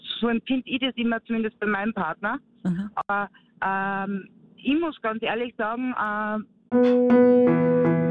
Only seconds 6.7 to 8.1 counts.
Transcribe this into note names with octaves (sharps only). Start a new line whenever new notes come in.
B3
B3
E3
E3